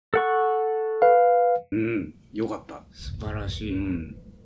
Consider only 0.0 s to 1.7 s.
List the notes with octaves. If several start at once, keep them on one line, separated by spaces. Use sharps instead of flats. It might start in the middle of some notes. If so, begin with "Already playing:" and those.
A4 F#5 C#6
B4 F5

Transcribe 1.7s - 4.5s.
うん。よかった。素晴らしい。うん。